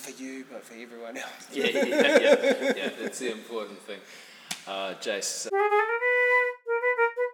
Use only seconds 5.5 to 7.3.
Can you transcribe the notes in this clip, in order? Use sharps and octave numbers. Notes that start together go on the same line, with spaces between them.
G4
G#4
G#4
A4
A#4
B4
A#4
B4
A#4
B4